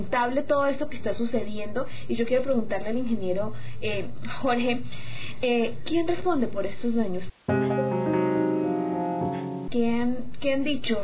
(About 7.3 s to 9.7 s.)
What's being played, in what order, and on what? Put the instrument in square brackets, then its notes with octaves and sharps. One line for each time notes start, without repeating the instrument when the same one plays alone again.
[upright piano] C3 [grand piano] G#3
[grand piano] G#3
[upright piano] C4
[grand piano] F#3
[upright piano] D#4
[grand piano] F#3
[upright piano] D#4
F3
F3
[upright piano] C#3 [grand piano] F#3